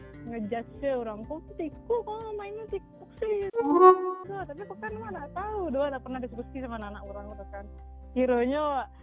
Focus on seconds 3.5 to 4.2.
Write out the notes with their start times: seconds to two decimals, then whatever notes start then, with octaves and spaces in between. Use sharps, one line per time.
3.56 A#4
3.62 C#4
3.67 D4
3.72 F4
3.78 F#4